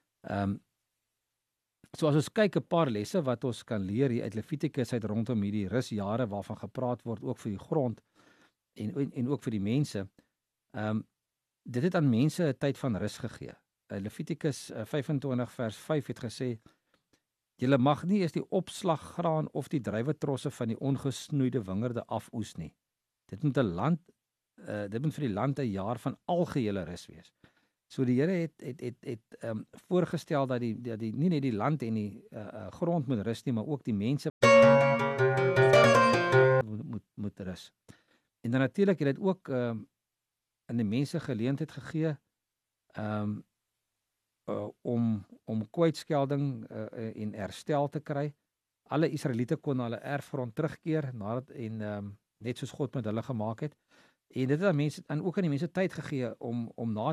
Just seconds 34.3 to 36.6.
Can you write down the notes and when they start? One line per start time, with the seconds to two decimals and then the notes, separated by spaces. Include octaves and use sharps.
34.43 A#3 C#5
34.62 C#3
34.81 A#3
34.99 C#3
35.19 C3
35.37 F3
35.56 C3
35.73 A#3 D5
35.84 C#5
35.94 A#3 C5
36.13 F3
36.32 C3